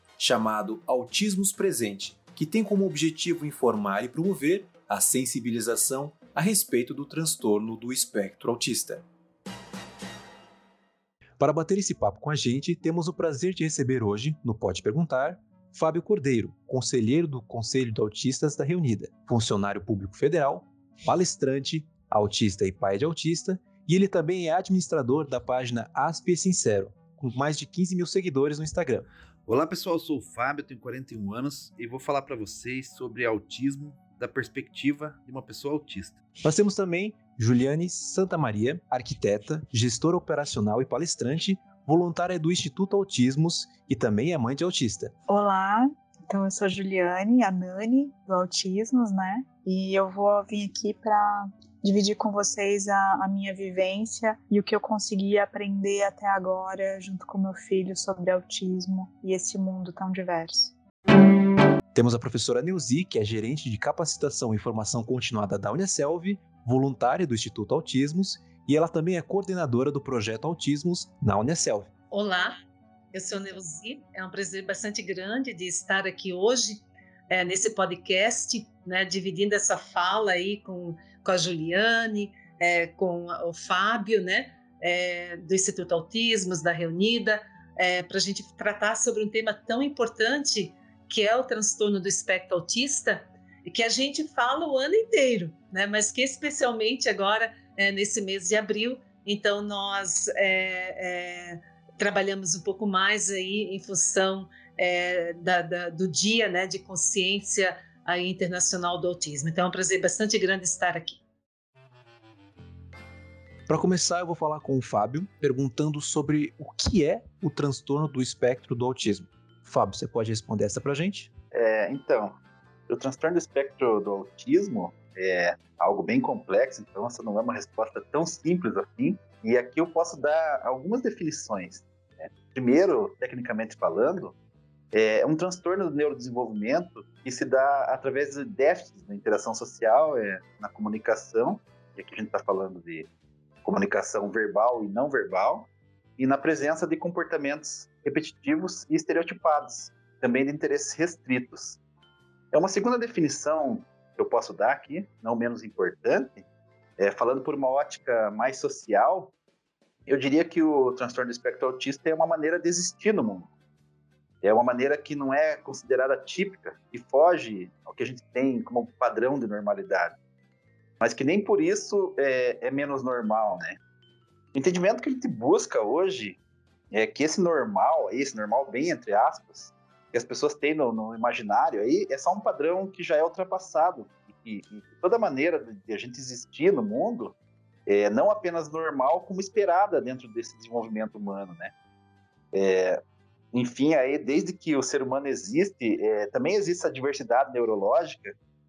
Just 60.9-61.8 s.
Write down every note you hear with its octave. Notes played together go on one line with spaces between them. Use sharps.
D3 G3 A3 C#4 E4 G4
D3 A3 C#4 E4 G4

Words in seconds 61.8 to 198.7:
Temos a professora Neuzi, que é gerente de capacitação e formação continuada da Unicelv, voluntária do Instituto Autismos, e ela também é coordenadora do projeto Autismos na Unicelv. Olá, eu sou Neuzi, é um prazer bastante grande de estar aqui hoje é, nesse podcast, né, dividindo essa fala aí com, com a Juliane, é, com o Fábio, né, é, do Instituto Autismos, da Reunida, é, para a gente tratar sobre um tema tão importante que é o transtorno do espectro autista, que a gente fala o ano inteiro, né? Mas que especialmente agora é, nesse mês de abril, então nós é, é, trabalhamos um pouco mais aí em função é, da, da, do dia, né, de consciência aí internacional do autismo. Então é um prazer bastante grande estar aqui. Para começar, eu vou falar com o Fábio, perguntando sobre o que é o transtorno do espectro do autismo. Fábio, você pode responder essa para a gente? É, então, o transtorno do espectro do autismo é algo bem complexo, então essa não é uma resposta tão simples assim. E aqui eu posso dar algumas definições. Né? Primeiro, tecnicamente falando, é um transtorno do neurodesenvolvimento que se dá através de déficits na interação social, é, na comunicação, e aqui a gente está falando de comunicação verbal e não verbal, e na presença de comportamentos repetitivos e estereotipados, também de interesses restritos. É uma segunda definição que eu posso dar aqui, não menos importante, é, falando por uma ótica mais social, eu diria que o transtorno do espectro autista é uma maneira de existir no mundo. É uma maneira que não é considerada típica, que foge ao que a gente tem como padrão de normalidade. Mas que nem por isso é, é menos normal, né? O entendimento que a gente busca hoje é que esse normal, esse normal bem entre aspas, que as pessoas têm no, no imaginário aí, é só um padrão que já é ultrapassado. E, e toda maneira de a gente existir no mundo é não apenas normal, como esperada dentro desse desenvolvimento humano, né? É, enfim, aí desde que o ser humano existe, é, também existe a diversidade neurológica.